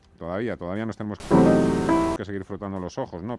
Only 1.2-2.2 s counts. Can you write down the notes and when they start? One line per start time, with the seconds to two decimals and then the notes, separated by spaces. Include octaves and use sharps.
1.31 E2 C3 F#3 A3 C4 E4
1.46 D#4
1.89 E4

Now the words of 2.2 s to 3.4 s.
que seguir frotando los ojos, ¿no?